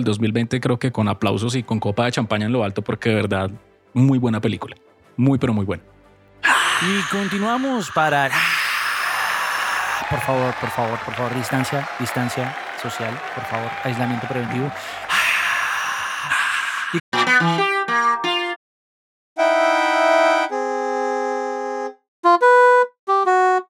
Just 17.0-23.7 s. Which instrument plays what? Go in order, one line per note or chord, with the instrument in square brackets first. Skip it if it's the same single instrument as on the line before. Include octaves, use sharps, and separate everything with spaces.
[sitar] A#2
B3
E3
G4
A#3
F4
[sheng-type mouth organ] D#4 E4 E5 F#5 G5
C4 G#4
[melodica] F4
B4
G4
F#4